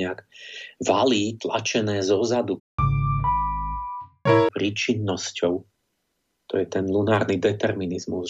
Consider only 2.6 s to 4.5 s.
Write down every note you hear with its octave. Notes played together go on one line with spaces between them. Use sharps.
G#1 G#2 C#3 D6
B5
A2 E4 A#4 C#5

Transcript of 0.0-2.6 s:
nejak valí, tlačené zozadu